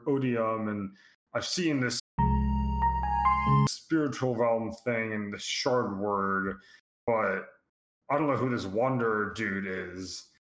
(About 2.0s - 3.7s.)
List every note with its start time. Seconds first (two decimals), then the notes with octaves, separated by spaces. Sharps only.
2.18 C2 C3 F3 G#3 A#5
2.82 A#5
3.03 G#5
3.25 C6
3.47 C#3 G#3